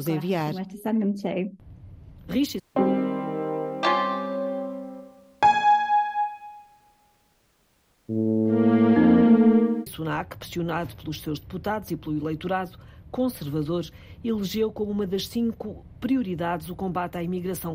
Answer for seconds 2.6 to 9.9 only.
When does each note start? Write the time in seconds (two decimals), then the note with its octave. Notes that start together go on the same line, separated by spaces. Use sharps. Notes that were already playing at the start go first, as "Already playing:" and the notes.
2.76 D#3 G3 C4
3.23 D#3
3.83 C#4 F4 G4 C#5
5.43 G#5
8.09 A2
8.52 A#3
8.96 F2 D#4
9.25 A3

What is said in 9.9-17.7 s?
Sunak, pressionado pelos seus deputados e pelo eleitorado conservador, elegeu como uma das cinco prioridades o combate à imigração